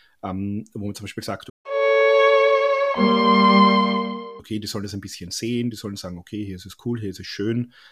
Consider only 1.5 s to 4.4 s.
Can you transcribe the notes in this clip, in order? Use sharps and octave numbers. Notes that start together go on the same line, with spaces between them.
A4 C#5
G3 A#3 C6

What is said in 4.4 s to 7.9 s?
okay, die sollen das ein bisschen sehen, die sollen sagen, okay, hier ist es cool, hier ist es schön,